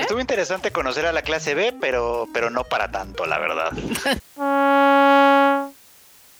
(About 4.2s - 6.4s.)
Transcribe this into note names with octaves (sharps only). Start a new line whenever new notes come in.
C#4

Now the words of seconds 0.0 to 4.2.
Estuvo interesante conocer a la clase B, pero, pero no para tanto, la verdad.